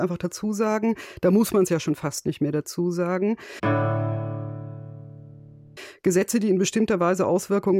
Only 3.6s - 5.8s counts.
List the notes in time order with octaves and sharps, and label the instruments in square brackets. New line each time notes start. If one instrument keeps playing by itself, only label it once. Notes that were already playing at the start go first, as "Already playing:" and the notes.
[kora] A2 D3 E4